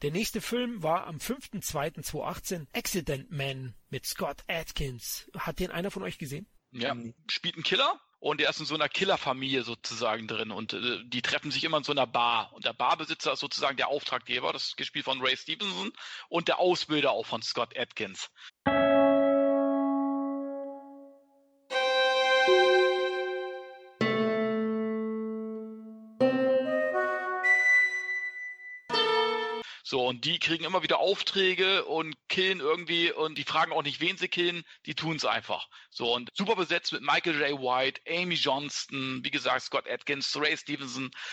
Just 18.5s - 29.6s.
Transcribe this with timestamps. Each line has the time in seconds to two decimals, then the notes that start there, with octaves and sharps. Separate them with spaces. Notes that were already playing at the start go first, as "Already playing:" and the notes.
18.67 C#4 E5
21.70 C5 G5
22.48 F#4
24.01 A3
26.20 C4
26.65 D#5
26.93 F#4
27.44 B6
28.89 A#3 A4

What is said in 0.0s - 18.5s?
Der nächste Film war am 5.2.2018 Accident Man mit Scott Atkins. Hat den einer von euch gesehen? Ja, spielt ein Killer und er ist in so einer Killerfamilie sozusagen drin. Und äh, die treffen sich immer in so einer Bar. Und der Barbesitzer ist sozusagen der Auftraggeber, das ist gespielt von Ray Stevenson. Und der Ausbilder auch von Scott Atkins.